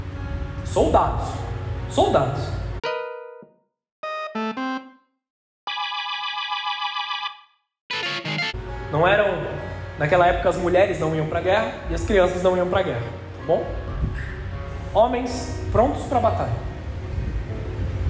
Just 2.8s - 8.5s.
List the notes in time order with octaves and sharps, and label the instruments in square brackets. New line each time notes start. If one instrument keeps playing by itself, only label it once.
[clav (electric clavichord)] A#4 B4 D#5
[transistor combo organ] D#5
A3
C4
[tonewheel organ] G#5 B5 D6
[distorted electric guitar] A4 B4
F4 C#5
D#3 G#3
A4 F5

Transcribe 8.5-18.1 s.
Não eram. Naquela época as mulheres não iam para a guerra e as crianças não iam para a guerra. Tá bom? Homens prontos para a batalha.